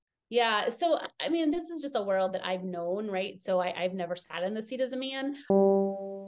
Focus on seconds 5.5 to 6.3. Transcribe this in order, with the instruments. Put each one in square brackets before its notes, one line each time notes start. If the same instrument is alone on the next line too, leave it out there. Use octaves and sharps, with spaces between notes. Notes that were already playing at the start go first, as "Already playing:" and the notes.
Already playing: [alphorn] G3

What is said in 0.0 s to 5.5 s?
Yeah. So, I mean, this is just a world that I've known, right? So I, have never sat in the seat as a man.